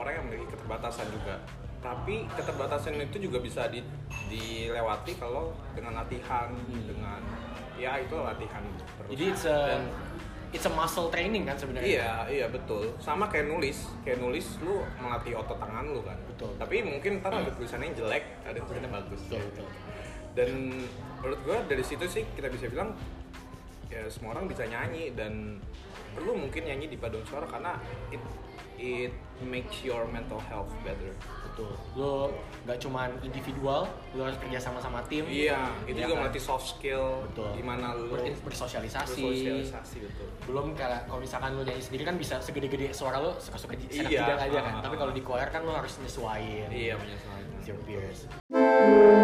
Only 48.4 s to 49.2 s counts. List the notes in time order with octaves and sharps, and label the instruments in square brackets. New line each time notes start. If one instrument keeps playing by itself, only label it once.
[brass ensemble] C4 [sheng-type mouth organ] E4 A4 C5
[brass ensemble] G#3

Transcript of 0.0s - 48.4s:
orang yang memiliki keterbatasan juga tapi keterbatasan itu juga bisa di- dilewati kalau dengan latihan dengan ya itu latihan terus Jadi it's a Dan- it's a muscle training kan sebenarnya. Iya, iya betul. Sama kayak nulis, kayak nulis lu melatih otot tangan lu kan. Betul. Tapi mungkin ntar ada tulisannya yang jelek, ada tulisannya bagus. Betul, betul. Dan menurut gua dari situ sih kita bisa bilang ya semua orang bisa nyanyi dan perlu mungkin nyanyi di paduan suara karena it it makes your mental health better. Betul. Lu nggak cuman individual, lu harus kerja sama sama tim. Iya, itu Iya juga kan? melatih soft skill Betul. gimana lu Ber- bersosialisasi. bersosialisasi betul. Belum kayak kalau misalkan lu nyanyi sendiri kan bisa segede-gede suara lu suka-suka di senak Iya, jidat aja kan. ah, Tapi kalau di choir kan lu harus nyesuaiin. Iya, menyesuaikan. your peers.